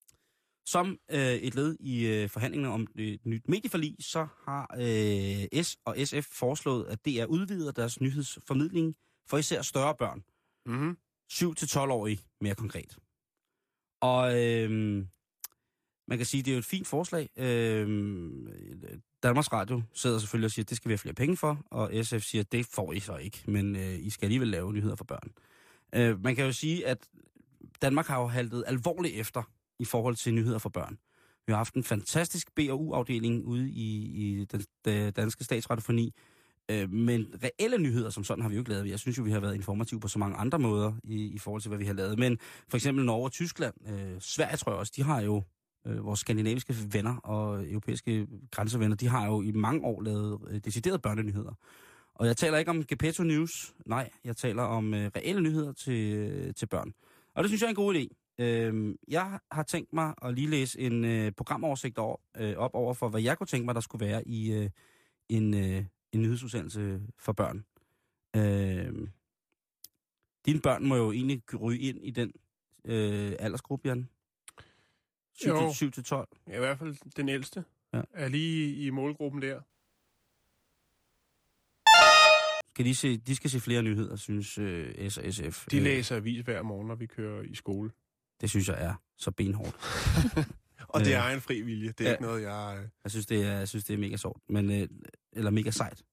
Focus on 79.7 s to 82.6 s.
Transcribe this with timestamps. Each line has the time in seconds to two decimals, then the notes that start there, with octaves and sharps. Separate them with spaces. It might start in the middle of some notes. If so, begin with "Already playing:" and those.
81.87 A5
81.94 F5
82.01 D#5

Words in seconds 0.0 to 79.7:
som øh, et led i øh, forhandlingerne om et nyt medieforlig, så har øh, S og SF foreslået, at DR udvider deres nyhedsformidling for især større børn. Mm-hmm. 7-12-årige mere konkret. Og øhm, man kan sige, det er jo et fint forslag. Øhm, Danmarks Radio sidder selvfølgelig og siger, at det skal vi have flere penge for, og SF siger, at det får I så ikke, men øh, I skal alligevel lave nyheder for børn. Øh, man kan jo sige, at Danmark har jo haltet alvorligt efter i forhold til nyheder for børn. Vi har haft en fantastisk BU-afdeling ude i, i den, den danske statsradiofoni, Øh, men reelle nyheder som sådan har vi jo ikke lavet. Jeg synes jo, vi har været informative på så mange andre måder i, i forhold til, hvad vi har lavet. Men for eksempel Norge og Tyskland, øh, Sverige tror jeg også, de har jo, øh, vores skandinaviske venner og europæiske grænsevenner, de har jo i mange år lavet øh, deciderede børnenyheder. Og jeg taler ikke om Gepetto News, nej, jeg taler om øh, reelle nyheder til, øh, til børn. Og det synes jeg er en god idé. Øh, jeg har tænkt mig at lige læse en øh, programoversigt over, øh, op over for, hvad jeg kunne tænke mig, der skulle være i øh, en... Øh, en nyhedsudsendelse for børn. Øh, dine børn må jo egentlig ryge ind i den øh, aldersgruppe, Jan. 7 Jo. til, 7 til 12. Ja, I hvert fald den ældste Ja. er lige i målgruppen der.